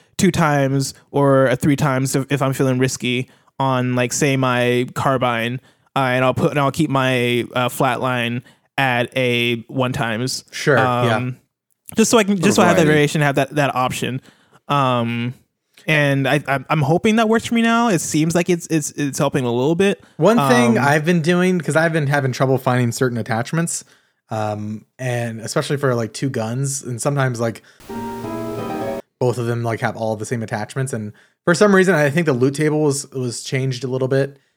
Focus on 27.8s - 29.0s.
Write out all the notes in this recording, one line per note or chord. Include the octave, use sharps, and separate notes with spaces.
A#2 A#3 G4 A#4
E4 G#4
D#3 G3 A#3 B4 D#5
D#5 G5
C#5 E5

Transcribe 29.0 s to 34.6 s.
both of them like have all the same attachments, and for some reason I think the loot table was was changed a little bit